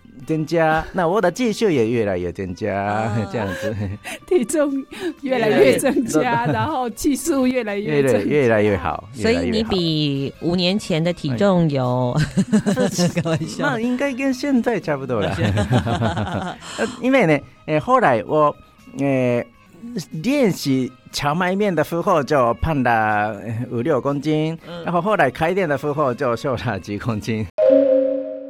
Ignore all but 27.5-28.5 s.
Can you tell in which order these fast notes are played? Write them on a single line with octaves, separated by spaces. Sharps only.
D#5 C5 C#5 C#4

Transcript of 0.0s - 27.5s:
增加， 那我的技术也越来越增加，啊、这样子，体重越来越增加，然后技术越来越越越来越好。所以你比五年前的体重有，开玩笑，那应该跟现在差不多了。因为呢，呃，后来我呃练习荞麦面的时候就胖了五六公斤，嗯、然后后来开店的时候就瘦了几公斤。